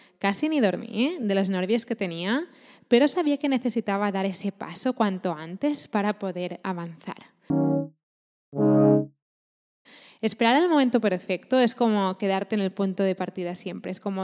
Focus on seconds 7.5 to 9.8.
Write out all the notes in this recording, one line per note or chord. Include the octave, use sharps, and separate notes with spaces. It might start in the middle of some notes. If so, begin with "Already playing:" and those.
Already playing: D#3 F#3 A#3 C#4
C#3 G#3 D#4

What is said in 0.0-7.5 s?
casi ni dormí de los nervios que tenía, pero sabía que necesitaba dar ese paso cuanto antes para poder avanzar.